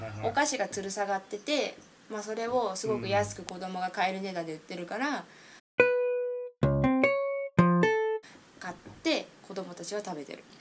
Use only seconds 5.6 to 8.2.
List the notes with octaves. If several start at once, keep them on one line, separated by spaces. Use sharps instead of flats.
B4
C#2
C4
C#5
F3
A4